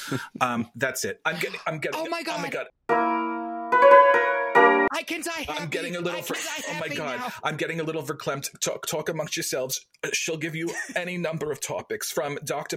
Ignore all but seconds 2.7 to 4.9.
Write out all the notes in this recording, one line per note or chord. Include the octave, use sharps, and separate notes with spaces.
A#3 E4 A#4
B4
C#5
B4
A#4
G3 A#3 D4 A#4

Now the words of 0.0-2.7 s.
Um, that's it. I'm getting, I'm getting, Oh my god! Oh my God.